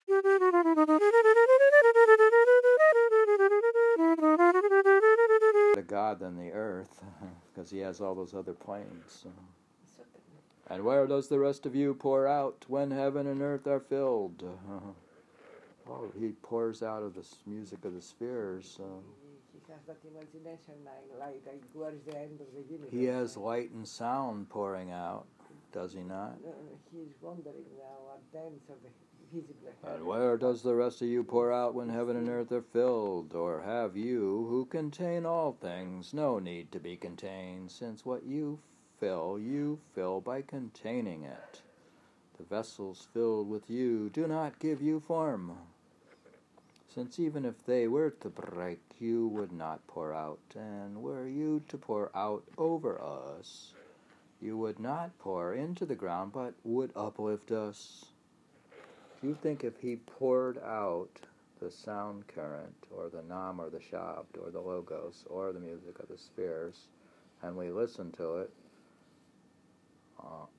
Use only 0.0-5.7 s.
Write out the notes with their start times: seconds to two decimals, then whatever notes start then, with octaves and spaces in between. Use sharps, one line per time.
0.08 G4
0.23 G4
0.40 F#4
0.52 F4
0.64 E4
0.76 D#4
0.87 D#4
1.00 G#4
1.12 A#4
1.23 A4
1.35 A#4
1.47 C5
1.59 C#5
1.71 D5
1.83 A#4
1.94 A#4
2.07 A4
2.18 A4
2.31 A#4
2.46 B4
2.63 B4
2.78 D#5
2.94 A#4
3.10 A4
3.26 G#4
3.38 G4
3.50 G#4
3.62 A#4
3.74 A#4
3.97 E4
4.17 E4
4.21 D#4
4.38 F4
4.53 F#4
4.62 G#4
4.70 G4
4.84 G4
5.01 A4
5.17 A#4
5.28 A4
5.41 A4
5.53 G#4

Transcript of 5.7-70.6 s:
to God than the earth because he has all those other planes. Certainly. And where does the rest of you pour out when heaven and earth are filled? oh, he pours out of the music of the spheres. Uh, He, has light and sound pouring out, does he not? he's wondering now at ends of the And where does the rest of you pour out when heaven and earth are filled? Or have you, who contain all things, no need to be contained, since what you fill, you fill by containing it? The vessels filled with you do not give you form. Since even if they were to break, you would not pour out, and were you to pour out over us, you would not pour into the ground, but would uplift us. Do you think if he poured out the sound current, or the nam, or the shabd, or the logos, or the music of the spheres, and we listened to it, uh,